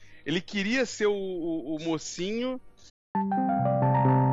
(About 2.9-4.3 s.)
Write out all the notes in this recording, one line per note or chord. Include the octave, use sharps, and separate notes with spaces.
G3 A5
G5
C4
F5
C3
D5
C3 A5
A#5
C3 A5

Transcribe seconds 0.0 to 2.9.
Ele queria ser o, o- o mocinho,